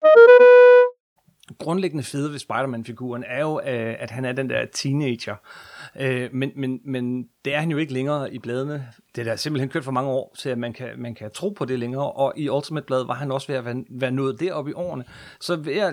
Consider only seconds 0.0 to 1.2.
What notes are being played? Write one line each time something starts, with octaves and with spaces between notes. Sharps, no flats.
D#5
A#4
B4
B4